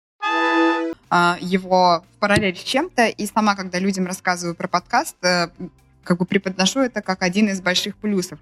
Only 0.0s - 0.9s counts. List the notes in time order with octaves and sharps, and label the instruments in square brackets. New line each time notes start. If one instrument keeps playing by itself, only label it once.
[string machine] E4 B4 [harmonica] G#4 A5